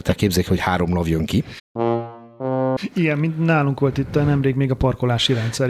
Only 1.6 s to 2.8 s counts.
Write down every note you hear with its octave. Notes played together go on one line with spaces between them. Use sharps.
A#2
C3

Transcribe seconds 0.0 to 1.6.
Tehát képzeljék, hogy három lav jön ki.